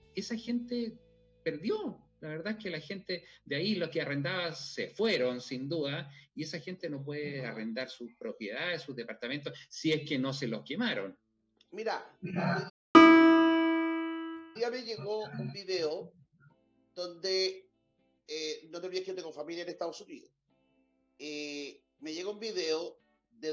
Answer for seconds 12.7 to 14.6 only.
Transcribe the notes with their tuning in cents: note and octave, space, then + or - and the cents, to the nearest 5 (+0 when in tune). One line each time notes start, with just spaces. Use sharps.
E4 -15 D#6 -35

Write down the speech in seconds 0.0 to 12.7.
esa gente perdió. La verdad es que la gente de ahí, los que arrendaban, se fueron, sin duda, y esa gente no puede arrendar sus propiedades, sus departamentos, si es que no se los quemaron. Mira, el